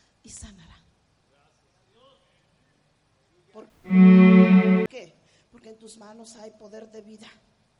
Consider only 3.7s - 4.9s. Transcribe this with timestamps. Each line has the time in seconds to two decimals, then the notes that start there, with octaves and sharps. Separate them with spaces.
3.88 F#3 A3